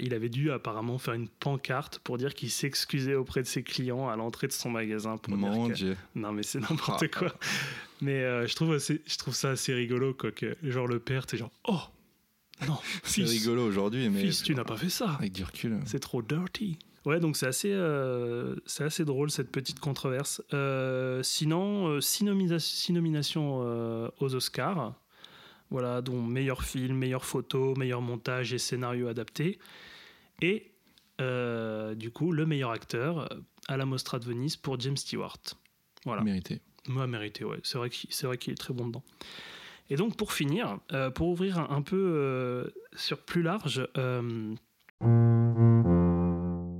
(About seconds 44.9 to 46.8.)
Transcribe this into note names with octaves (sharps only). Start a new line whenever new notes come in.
A#2
A#2
F2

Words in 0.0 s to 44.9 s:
il avait dû apparemment faire une pancarte pour dire qu'il s'excusait auprès de ses clients à l'entrée de son magasin pour Mon dire que- Dieu. non mais c'est n'importe Ah. quoi. Mais euh, je trouve assez- je trouve ça assez rigolo quoi que genre le père t'es genre oh non C'est rigolo aujourd'hui, mais fils tu n'as pas fait ça avec du recul. c'est trop dirty. Ouais, donc c'est assez, euh, c'est assez drôle cette petite controverse. Euh, sinon, euh, six, nomina- six nominations aux Oscars. Voilà, dont meilleur film, meilleure photo, meilleur montage et scénario adapté. Et du coup, le meilleur acteur à la Mostra de Venise pour James Stewart. Voilà. Mérité. Moi, mérité, ouais. C'est vrai qu'il c'est vrai qu'il est très bon dedans. Et donc, pour finir, euh, pour ouvrir un, peu euh, sur plus large, euh,